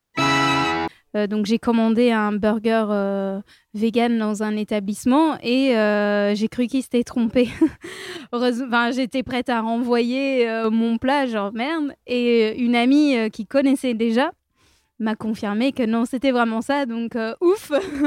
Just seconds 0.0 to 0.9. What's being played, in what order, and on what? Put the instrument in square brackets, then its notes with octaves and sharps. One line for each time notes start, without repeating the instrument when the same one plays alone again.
[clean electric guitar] C#3 [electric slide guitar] E4 G#4 [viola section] B5 [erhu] E6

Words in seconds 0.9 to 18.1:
Euh, donc j'ai commandé un burger euh, vegan dans un établissement et euh, j'ai cru qu'il s'était trompé. Heureusement, enfin, j'étais prête à renvoyer mon plat, genre merde. Et une amie qui connaissait déjà m'a confirmé que non, c'était vraiment ça. Donc euh, ouf,